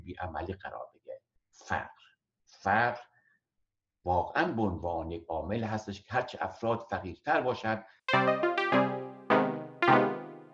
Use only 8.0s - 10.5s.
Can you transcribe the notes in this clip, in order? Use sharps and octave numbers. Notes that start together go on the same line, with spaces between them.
C5
C3 G3 C4 D5
D#5
F4
G4
C3 G3 C4 G#4
C3 D#3 G#3 B3
F4
C3 D#3 G#3 B3 G4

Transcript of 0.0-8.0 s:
بیعملی قرار بگیره. فقر. فقر واقعا به عنوان یک عامل هستش که هرچه افراد فقیرتر باشند